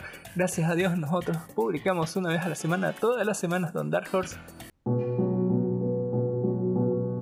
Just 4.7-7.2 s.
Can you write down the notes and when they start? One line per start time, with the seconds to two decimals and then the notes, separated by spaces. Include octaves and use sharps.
4.86 B2
5.18 F#3
5.50 B2
5.81 B3
6.13 B2
6.43 F#3
6.76 B2